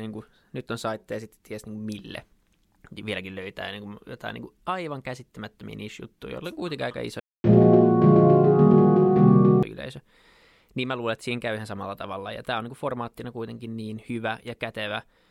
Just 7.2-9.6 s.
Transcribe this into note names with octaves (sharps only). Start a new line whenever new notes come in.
A#2 F3 G#3 F4
F#4
F4
F#4
D3 F3 G#3 F4
F4
F#4
G#4
D#3 G3 A#3
F#4
F4
F#4
C3 D#3 G3 A#3 G4
F#4